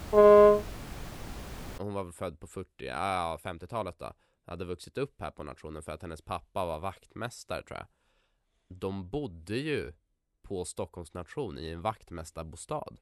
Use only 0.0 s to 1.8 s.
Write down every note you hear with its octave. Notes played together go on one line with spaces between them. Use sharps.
G#3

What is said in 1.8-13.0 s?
hon var väl född på 40, ja 50-talet då. Hade vuxit upp här på nationen för att hennes pappa var vaktmästare tror jag. De bodde ju på Stockholms nation i en vaktmästarbostad.